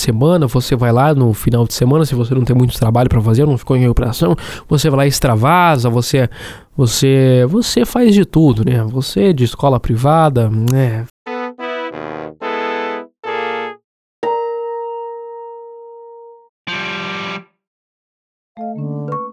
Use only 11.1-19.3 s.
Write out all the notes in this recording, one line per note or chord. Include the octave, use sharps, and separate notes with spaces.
B3 A4
B3 E4
D#2 B2
G#3 B3 E4 A4
A#2 A#3 G#4 A4
A#4 A#5
F3 G3
A3 A4 D#5 F5
D3 A#3 C#4
B4 C#6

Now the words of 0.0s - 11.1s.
semana, você vai lá no final de semana, se você não tem muito trabalho para fazer, não ficou em recuperação, você vai lá e extravasa, você você você faz de tudo, né? Você de escola privada, é